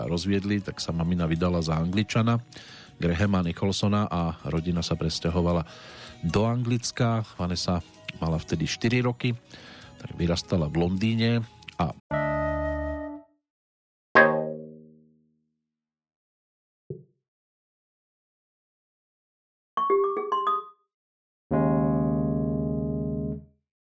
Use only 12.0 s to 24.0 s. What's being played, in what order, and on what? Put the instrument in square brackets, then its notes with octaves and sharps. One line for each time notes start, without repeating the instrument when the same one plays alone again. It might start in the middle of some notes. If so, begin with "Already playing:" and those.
[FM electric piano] D2 [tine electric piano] D4 E5 [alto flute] D#5
[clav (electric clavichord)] D#2 C5 C#5 D#5
[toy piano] C#6
G4
D6
G#4
C6
D#6
[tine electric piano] D#2 C#3 G#3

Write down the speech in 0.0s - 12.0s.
rozviedli, tak sa mamina vydala za Angličana Grahama Nicholsona a rodina sa presťahovala do Anglicka. Vanessa mala vtedy 4 roky, tak vyrastala v Londýne a